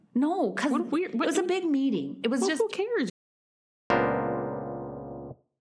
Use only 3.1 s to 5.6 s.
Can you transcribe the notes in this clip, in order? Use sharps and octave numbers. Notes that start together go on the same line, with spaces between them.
C#2 A#2 B3 D4 A#4 C5